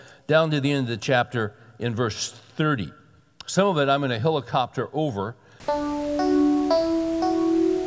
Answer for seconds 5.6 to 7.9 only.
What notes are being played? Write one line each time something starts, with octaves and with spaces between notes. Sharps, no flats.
D4
F#4
E4
F#4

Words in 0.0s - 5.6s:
down to the end of the chapter in verse 30. Some of it I'm going to helicopter over,